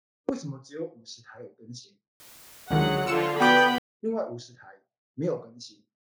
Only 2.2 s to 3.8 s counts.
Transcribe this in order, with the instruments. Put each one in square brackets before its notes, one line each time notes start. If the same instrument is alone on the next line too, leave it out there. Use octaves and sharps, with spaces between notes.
[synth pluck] C#2 D3 D#3 [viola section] F#3 G#3 F#5
[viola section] D3 F3 F4 [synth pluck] E6 C#7 E7
[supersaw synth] B3 [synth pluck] F#4 D6 D7 [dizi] G5 [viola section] B5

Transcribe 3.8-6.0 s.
另外五十台没有更新？